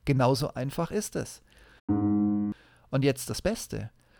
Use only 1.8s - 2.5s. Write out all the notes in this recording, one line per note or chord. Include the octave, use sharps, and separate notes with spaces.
G#2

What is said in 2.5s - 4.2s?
Und jetzt das Beste.